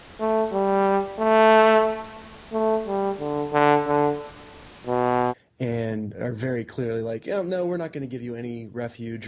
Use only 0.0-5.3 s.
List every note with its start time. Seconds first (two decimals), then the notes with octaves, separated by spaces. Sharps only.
0.20 A3
0.53 G3
1.19 A3
2.53 A3
2.87 G3
3.20 D3
3.53 D3
3.87 D3
4.87 B2